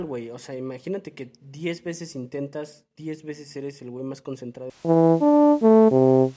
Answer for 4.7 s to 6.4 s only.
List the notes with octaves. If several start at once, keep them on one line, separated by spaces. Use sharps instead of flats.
E3
D4
A3
C3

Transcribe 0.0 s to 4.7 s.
güey, o sea, imagínate que 10 veces intentas, 10 veces eres el güey más concentrado